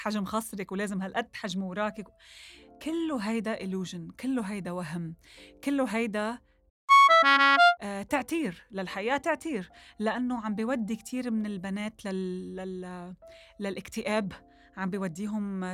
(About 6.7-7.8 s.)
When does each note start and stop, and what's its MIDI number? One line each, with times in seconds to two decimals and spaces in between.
6.90 7.05 85
7.09 7.21 76
7.23 7.37 61
7.38 7.57 61
7.58 7.69 77